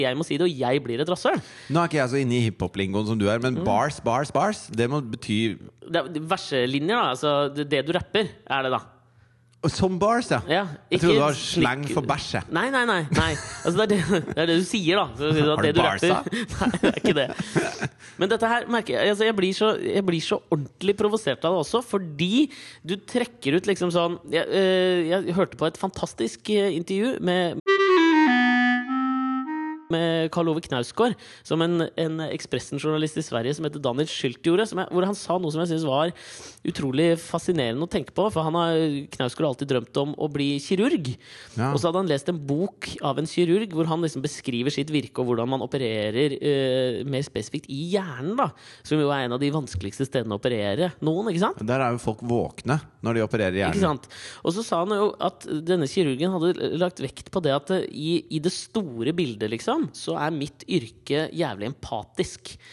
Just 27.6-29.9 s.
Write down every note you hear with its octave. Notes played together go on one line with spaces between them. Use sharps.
G4
G4
F#4
E4
D#4
B3
C4
D#4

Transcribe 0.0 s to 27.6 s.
jeg må si det, og jeg blir et rasshøl. Nå er ikke jeg så inne i hiphop-lingoen som du er, Mm. men bars, bars, bars, det må bety er verselinjer, da. Altså det du rapper, er det, da. Som bars, ja! Ja, jeg trodde det var slang for bæsj. Nei, nei, nei. nei. Altså, det, er det, det er det du sier, da. Så, Har du du barsa? rapper Nei, det er ikke det. Men dette her merker jeg altså, jeg, blir så, jeg blir så ordentlig provosert av det også, fordi du trekker ut liksom sånn Jeg, eh, jeg hørte på et fantastisk eh, intervju med,